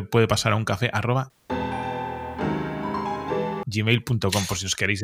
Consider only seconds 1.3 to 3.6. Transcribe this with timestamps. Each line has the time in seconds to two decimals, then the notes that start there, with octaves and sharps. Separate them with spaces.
1.50 E2 B2 G#3 C4 A5
1.61 A5
1.72 G5
1.83 A5
2.38 C#2 C3 D#3 F#3
2.83 B5
2.94 C6
3.06 G#5
3.28 G2 E3 G#3 A5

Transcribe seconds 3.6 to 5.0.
gmail.com, por si os queréis